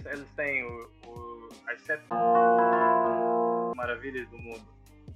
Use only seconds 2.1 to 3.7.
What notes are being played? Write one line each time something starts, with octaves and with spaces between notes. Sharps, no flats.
A#2 F3
F#4
E4
F4
E4
A#2 F3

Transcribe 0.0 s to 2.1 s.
eles têm o, o, as sete